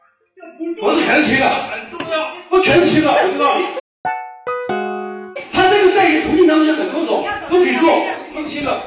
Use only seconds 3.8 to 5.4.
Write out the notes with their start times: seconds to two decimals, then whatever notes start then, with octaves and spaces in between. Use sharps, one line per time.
4.05 F#5 A5
4.47 B4 D#6
4.69 G#3 F#4 F5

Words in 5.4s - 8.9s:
它这个代谢途径当中有很多种，都可以做，不是七个。